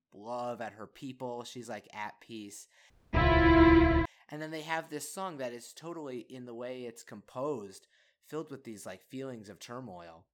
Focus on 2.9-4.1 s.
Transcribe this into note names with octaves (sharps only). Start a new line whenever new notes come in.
D#1 C#2 E4 F4